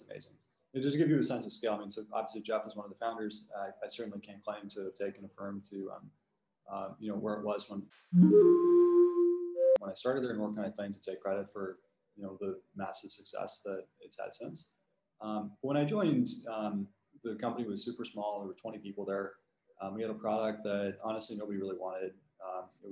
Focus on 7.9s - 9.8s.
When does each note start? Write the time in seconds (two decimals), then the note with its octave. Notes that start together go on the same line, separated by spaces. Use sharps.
8.13 F3
8.23 D#4
8.32 G#4
8.42 F4
9.56 C5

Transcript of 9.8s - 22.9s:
when I started there, nor can I claim to take credit for, you know, the massive success that it's had since. Um, when I joined, um, the company was super small. There were 20 people there. Um, we had a product that honestly nobody really wanted. Um, it